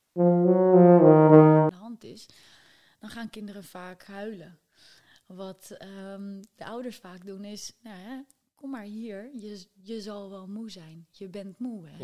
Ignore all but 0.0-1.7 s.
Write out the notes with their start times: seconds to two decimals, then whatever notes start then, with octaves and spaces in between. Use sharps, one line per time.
0.17 F3
0.44 F#3
0.73 F3
1.01 D#3
1.29 D#3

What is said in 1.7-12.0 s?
de hand is, dan gaan kinderen vaak huilen. Wat ehm, de ouders vaak doen is, nou ja, kom maar hier, je, je zal wel moe zijn. Je bent moe, hè?